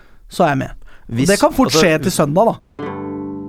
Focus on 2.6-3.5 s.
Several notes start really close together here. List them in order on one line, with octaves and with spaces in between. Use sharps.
D3 A3 G2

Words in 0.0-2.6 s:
så er jeg med. Hvis- det kan fort altså, skje til søndag, da.